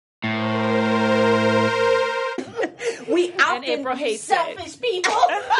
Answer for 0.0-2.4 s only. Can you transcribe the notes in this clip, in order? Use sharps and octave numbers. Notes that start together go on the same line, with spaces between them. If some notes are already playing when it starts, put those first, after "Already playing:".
A2 A#4 C5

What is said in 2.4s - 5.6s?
we often April hates Selfish people.